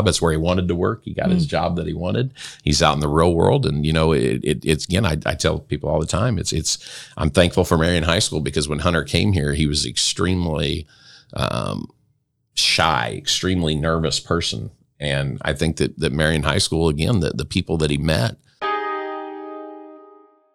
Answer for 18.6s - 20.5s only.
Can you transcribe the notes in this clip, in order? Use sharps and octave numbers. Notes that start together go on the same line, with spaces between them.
D#4 G4 G#4 D#5